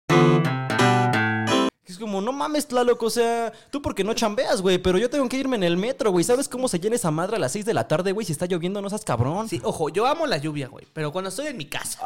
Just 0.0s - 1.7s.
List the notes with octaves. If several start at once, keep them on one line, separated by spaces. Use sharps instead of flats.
D3 E3 F3 B3
C3
A2
B2 G3 D4 G4 B4 D5
A2
G3 C4 E4 B4 D5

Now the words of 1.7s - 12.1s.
Es como, no mames, Tlaloc, o sea, tú porque no chambeas, güey, pero yo tengo que irme en el metro, güey. ¿Sabes cómo se llena esa madre a las 6 de la tarde, güey? Si está lloviendo, no seas cabrón. Sí, ojo, yo amo la lluvia, güey. Pero cuando estoy en mi casa.